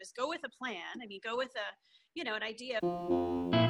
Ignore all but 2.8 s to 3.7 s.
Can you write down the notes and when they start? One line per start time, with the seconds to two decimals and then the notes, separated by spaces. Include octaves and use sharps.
2.82 F3
3.10 F2
3.53 A#2 E4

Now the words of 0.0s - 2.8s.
is go with a plan. I mean go with a you know an idea